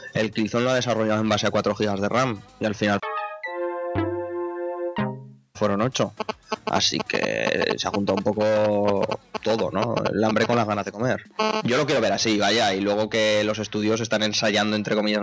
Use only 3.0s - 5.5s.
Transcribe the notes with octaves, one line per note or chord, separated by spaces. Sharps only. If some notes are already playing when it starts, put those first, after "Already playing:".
A4 D#5 G#5 C#6 D#6
A5
F4 C5 A5 B6
G2 E4
C3 G#3 A#5